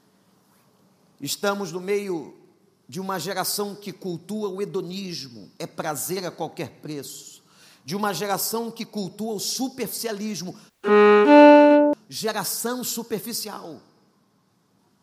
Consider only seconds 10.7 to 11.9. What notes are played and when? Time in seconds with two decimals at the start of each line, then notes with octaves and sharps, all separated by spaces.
10.85 G#3
11.27 D4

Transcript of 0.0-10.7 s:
Estamos no meio de uma geração que cultua o hedonismo, é prazer a qualquer preço. De uma geração que cultua o superficialismo,